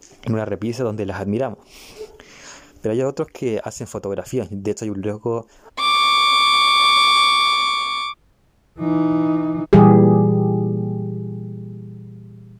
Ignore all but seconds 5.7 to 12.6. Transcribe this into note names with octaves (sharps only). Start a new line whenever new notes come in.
C#6 D6
E3 D#4
A#2 E3 G3 G4 G#4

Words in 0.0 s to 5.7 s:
en una repisa donde las admiramos. Pero hay otros que hacen fotografías. De hecho, hay un loco